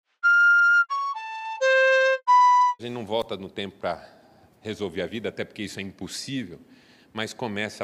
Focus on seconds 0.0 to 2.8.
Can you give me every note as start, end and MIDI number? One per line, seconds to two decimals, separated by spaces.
0.23 0.81 89
0.89 1.11 85
1.14 1.56 81
1.60 2.14 72
2.27 2.70 83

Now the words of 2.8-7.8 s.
gente não volta no tempo para resolver a vida, até porque isso é impossível, mas começa